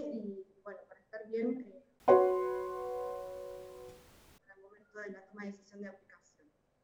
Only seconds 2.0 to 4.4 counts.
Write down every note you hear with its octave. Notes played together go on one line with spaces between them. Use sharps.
F#4 B4 C#5 F#5 C6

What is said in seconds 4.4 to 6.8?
el momento de la toma de decisión de aplicación.